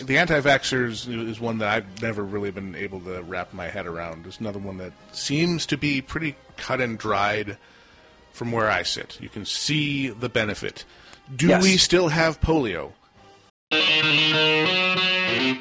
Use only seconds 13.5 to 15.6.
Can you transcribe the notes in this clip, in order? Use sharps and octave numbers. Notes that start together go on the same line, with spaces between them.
D#3
F#3
D#3
D#3
D3
D#3
D#3
F#3
F#3
A#2
C3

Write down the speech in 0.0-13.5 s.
the anti-vaxxers is one that I've never really been able to wrap my head around. It's another one that seems to be pretty cut and dried from where I sit. You can see the benefit. Do Yes. we still have polio?